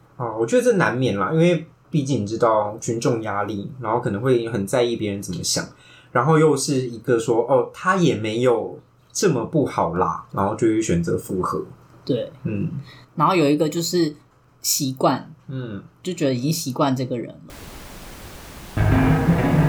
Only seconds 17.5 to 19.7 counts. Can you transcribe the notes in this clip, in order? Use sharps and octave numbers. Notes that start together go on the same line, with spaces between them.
G#1 G#2
F1 D#2 C#3 C4
D#3
D#1 E3 F3
A#2 C#4
G1 D3